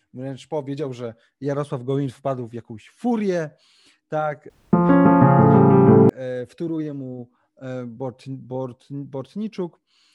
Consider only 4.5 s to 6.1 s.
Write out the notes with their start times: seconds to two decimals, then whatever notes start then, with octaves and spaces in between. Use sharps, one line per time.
4.73 F3
4.89 C#4
5.05 F3
5.21 C#3
5.38 A2
5.54 G3
5.70 G3
5.87 A2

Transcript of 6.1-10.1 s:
e, wtóruje mu e, Bort, Bort, Bortniczuk.